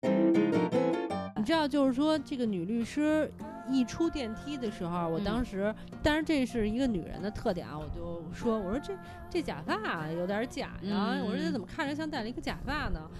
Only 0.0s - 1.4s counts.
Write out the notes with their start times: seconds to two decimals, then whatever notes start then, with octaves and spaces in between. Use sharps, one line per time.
0.03 E3 G3 A3 C4 D#4
0.34 C#3 F3 G#3 D#4 F4
0.52 B2 F3 A3 D4 D#4 A#4
0.72 E3 A3 B3 C4 B4 G#5
0.93 C#4 F4 A4
1.10 F#2 D5 G5